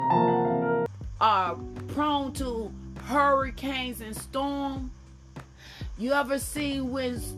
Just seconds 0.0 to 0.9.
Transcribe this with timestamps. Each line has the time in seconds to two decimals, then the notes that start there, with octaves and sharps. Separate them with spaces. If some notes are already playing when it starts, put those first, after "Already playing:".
Already playing: C3 A#5
0.10 F3 A#3 A5
0.28 F#5
0.45 C3 F5
0.62 A#4